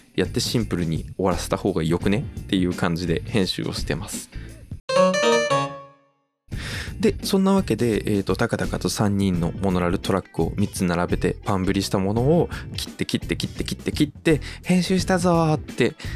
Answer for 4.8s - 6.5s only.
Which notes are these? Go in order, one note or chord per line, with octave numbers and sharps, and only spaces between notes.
C5
F#3 C#5
D5
A#3 D#4
D5
C#3 C#5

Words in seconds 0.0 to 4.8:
やってシンプルに終わらせた方がよくね？っていう感じで編集をしてます。